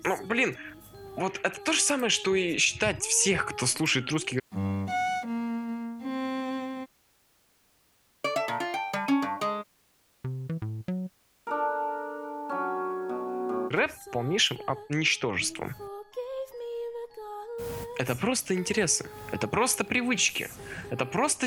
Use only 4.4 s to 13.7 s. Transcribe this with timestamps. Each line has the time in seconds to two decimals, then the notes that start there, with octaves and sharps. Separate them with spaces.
4.53 G2
4.91 F#5
5.27 A#3
6.03 C4
8.24 D5
8.36 E5
8.48 A#2
8.60 F4
8.74 G5
8.93 G3
9.08 C#4
9.22 G2
9.41 G#3
10.24 C3
10.49 E3
10.62 A2
10.88 F#3
11.47 D4 A4 A#4
12.49 F#3 C#4
13.09 B2
13.49 A2